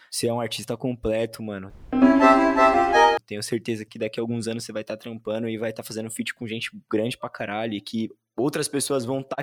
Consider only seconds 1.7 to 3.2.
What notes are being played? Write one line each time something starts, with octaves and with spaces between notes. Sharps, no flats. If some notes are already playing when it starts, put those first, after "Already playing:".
C4
C#4 E4
G4 C5 E5 A5
E4
G4 C5 E5 A5
F4 G4
A#4 D#5 G#5